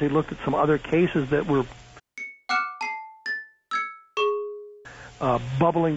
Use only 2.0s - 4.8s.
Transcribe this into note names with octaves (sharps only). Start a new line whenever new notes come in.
C#7
F#5 D6 F6 F#6 C#7 E7
A5 C7
A6
E6 G#6 C#7
G#4 C#6